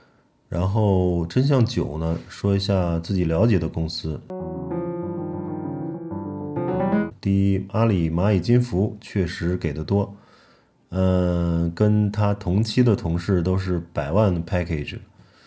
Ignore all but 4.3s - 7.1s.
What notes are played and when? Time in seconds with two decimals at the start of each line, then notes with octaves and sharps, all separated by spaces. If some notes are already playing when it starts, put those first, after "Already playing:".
Already playing: F#3
4.40 E2
4.54 C#3
4.70 E3 F3
4.86 E3
5.02 G2
5.17 D#3
5.33 G2
5.48 D#3
5.64 C#3
5.79 E3
5.94 E3
6.11 G2
6.25 D3
6.41 D3
6.56 C3 F3
6.68 E2 F#3
6.80 G3
6.87 E3 G#3